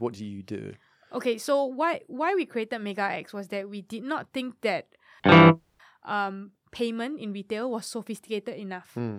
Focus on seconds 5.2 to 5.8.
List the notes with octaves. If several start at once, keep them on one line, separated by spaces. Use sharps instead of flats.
G2 E3 F3